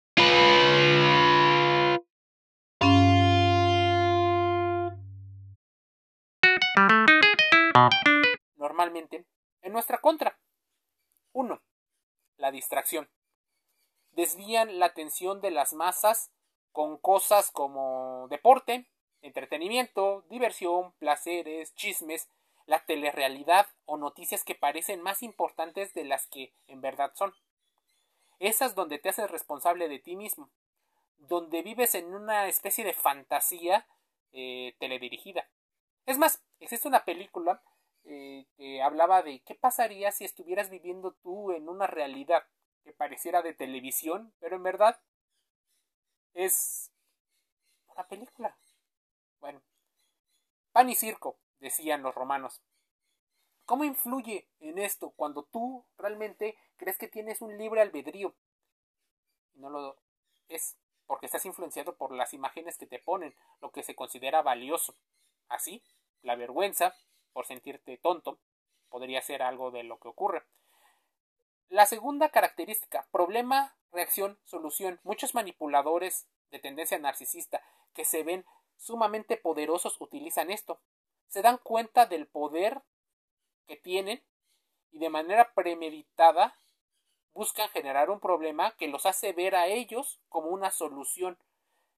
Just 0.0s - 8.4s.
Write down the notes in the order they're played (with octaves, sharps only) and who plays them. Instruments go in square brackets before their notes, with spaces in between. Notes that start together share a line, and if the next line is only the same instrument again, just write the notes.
[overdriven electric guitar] F4 B4
[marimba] G2 C#4 [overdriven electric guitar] F4
[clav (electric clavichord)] F#4
F#5
G3
A3
D#4
G#4
D#5
E4
B2
G5
D4
B4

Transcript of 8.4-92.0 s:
normalmente en nuestra contra. 1. La distracción. Desvían la atención de las masas con cosas como deporte, entretenimiento, diversión, placeres, chismes, la telerrealidad o noticias que parecen más importantes de las que en verdad son. Esas donde te haces responsable de ti mismo, donde vives en una especie de fantasía eh, teledirigida. Es más, existe una película eh, que hablaba de qué pasaría si estuvieras viviendo tú en una realidad que pareciera de televisión, pero en verdad es una película. Bueno, pan y circo, decían los romanos. ¿Cómo influye en esto cuando tú realmente crees que tienes un libre albedrío? No lo es porque estás influenciado por las imágenes que te ponen, lo que se considera valioso. Así, la vergüenza por sentirte tonto podría ser algo de lo que ocurre. La segunda característica, problema, reacción, solución. Muchos manipuladores de tendencia narcisista que se ven sumamente poderosos utilizan esto se dan cuenta del poder que tienen y de manera premeditada buscan generar un problema que los hace ver a ellos como una solución,